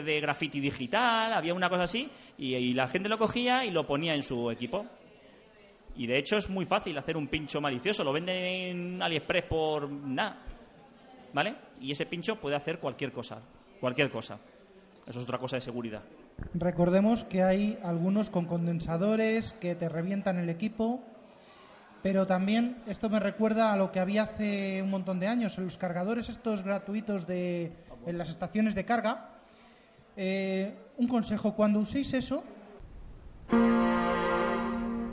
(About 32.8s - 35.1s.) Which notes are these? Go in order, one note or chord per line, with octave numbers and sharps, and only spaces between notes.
F3 G3 A#3